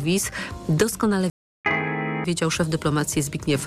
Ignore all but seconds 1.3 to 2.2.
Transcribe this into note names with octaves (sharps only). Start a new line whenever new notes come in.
D#3 A3 C4 E4 G#4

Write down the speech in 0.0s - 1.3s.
wiz, doskonale